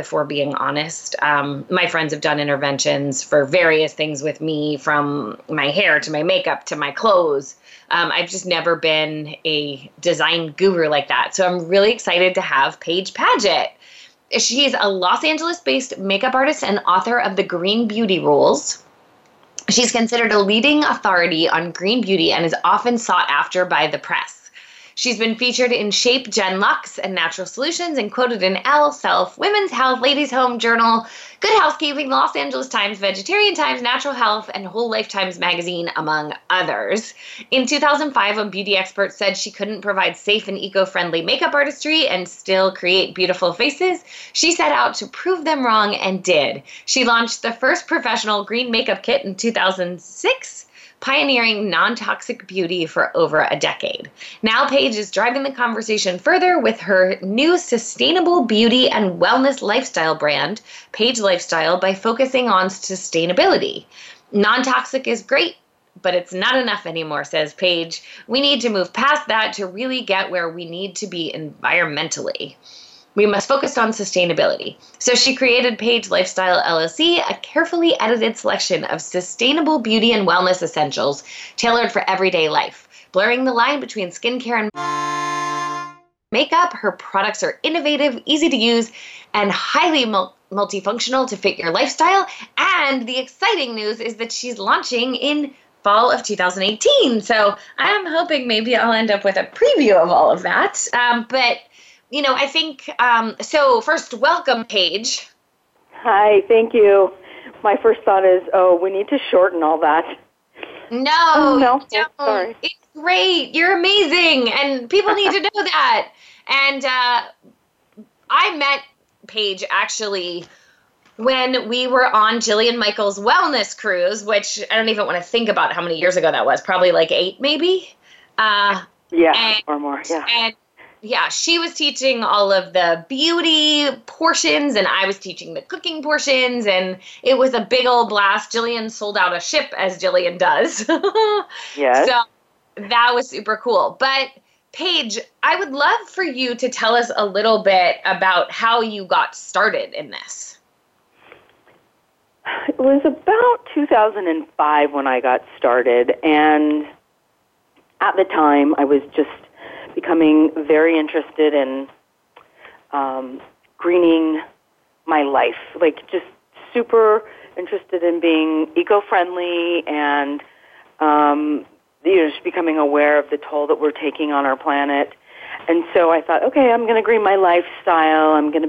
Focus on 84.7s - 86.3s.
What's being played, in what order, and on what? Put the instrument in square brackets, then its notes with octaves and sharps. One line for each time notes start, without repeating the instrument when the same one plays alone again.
[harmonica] D3 F4